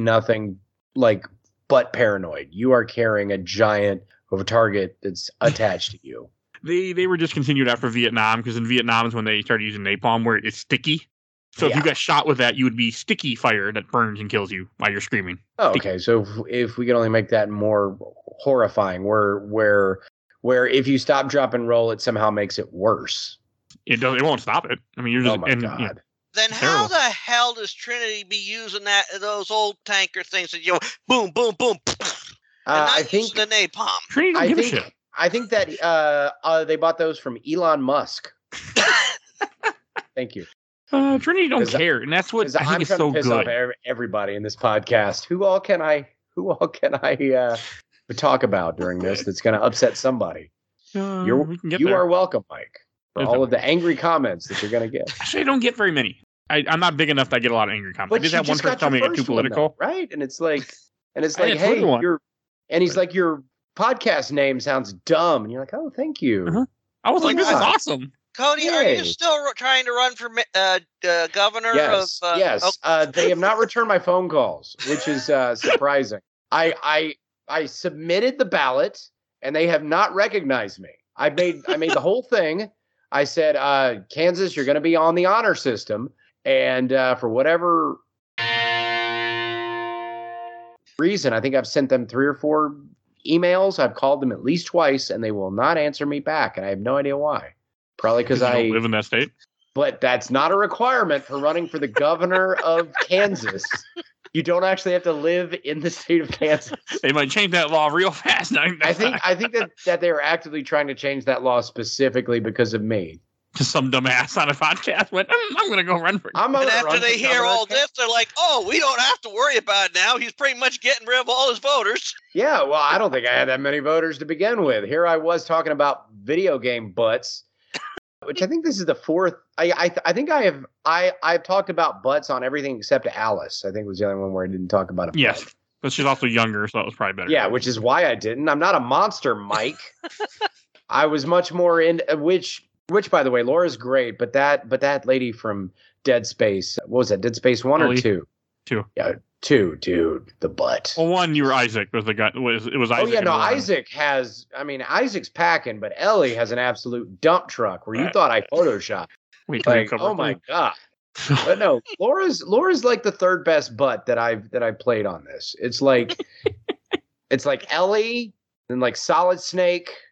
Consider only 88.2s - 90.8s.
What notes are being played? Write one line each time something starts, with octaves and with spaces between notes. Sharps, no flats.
F4 A#4